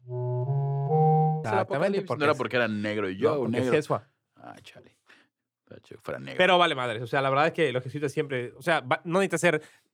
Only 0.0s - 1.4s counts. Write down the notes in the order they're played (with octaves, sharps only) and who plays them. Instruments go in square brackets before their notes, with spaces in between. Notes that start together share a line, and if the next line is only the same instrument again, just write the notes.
[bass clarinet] B2
C#3
D#3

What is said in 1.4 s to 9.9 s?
el Apocalipsis. porque No era porque era negro y yo, No, porque es negro. jesua. Ah, chale. Fuera negro. Pero vale madres. O sea, la verdad es que los jesuitas siempre, o sea, no necesita ser